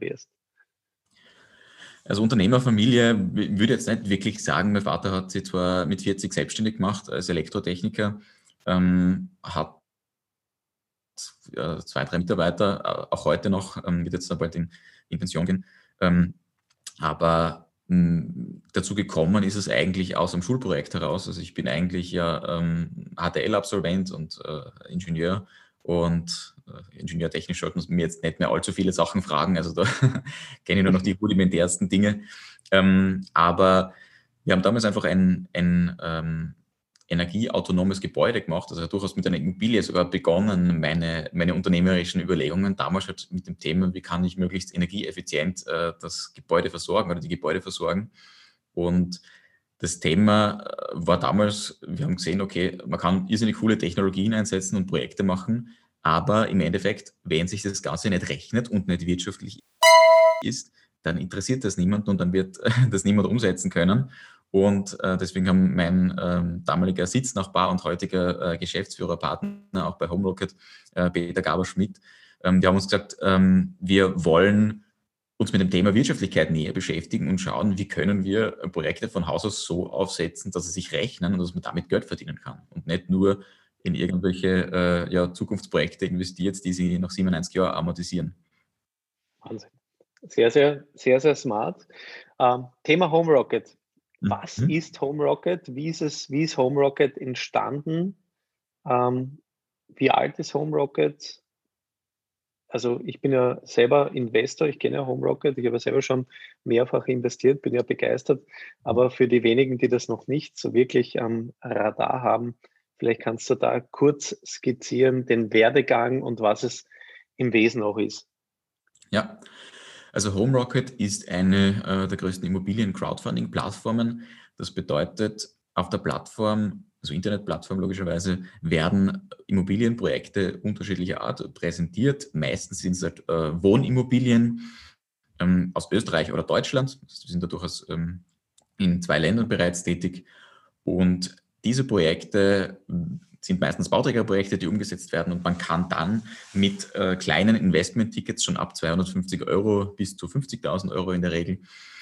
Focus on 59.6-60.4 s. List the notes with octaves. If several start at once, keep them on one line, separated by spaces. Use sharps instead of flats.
E5 B5 C7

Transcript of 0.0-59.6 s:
wirst? Also Unternehmerfamilie würde jetzt nicht wirklich sagen, mein Vater hat sich zwar mit 40 selbstständig gemacht als Elektrotechniker, ähm, hat zwei, drei Mitarbeiter, auch heute noch, ähm, wird jetzt bald in, in Pension gehen. Ähm, aber mh, dazu gekommen ist es eigentlich aus einem Schulprojekt heraus. Also ich bin eigentlich ja ähm, HTL-Absolvent und äh, Ingenieur und äh, ingenieurtechnisch sollten wir jetzt nicht mehr allzu viele Sachen fragen. Also da kenne ich nur noch die rudimentärsten Dinge. Ähm, aber wir haben damals einfach ein, ein ähm, energieautonomes Gebäude gemacht, also durchaus mit einer Immobilie sogar begonnen, meine, meine unternehmerischen Überlegungen damals halt mit dem Thema, wie kann ich möglichst energieeffizient äh, das Gebäude versorgen oder die Gebäude versorgen. Und das Thema äh, war damals, wir haben gesehen, okay, man kann irrsinnig coole Technologien einsetzen und Projekte machen, aber im Endeffekt, wenn sich das Ganze nicht rechnet und nicht wirtschaftlich